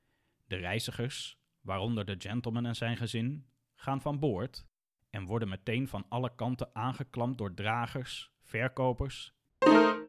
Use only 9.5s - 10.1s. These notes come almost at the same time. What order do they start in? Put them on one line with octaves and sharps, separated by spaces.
C5 D#4 A3 A#4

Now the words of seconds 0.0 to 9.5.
De reizigers, waaronder de gentleman en zijn gezin, gaan van boord en worden meteen van alle kanten aangeklampt door dragers, verkopers